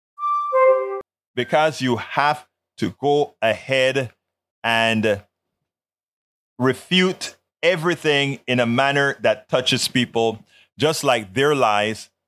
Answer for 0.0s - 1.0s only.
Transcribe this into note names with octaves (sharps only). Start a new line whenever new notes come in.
D6
C5
G4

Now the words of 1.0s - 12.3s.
because you have to go ahead and refute everything in a manner that touches people, just like their lies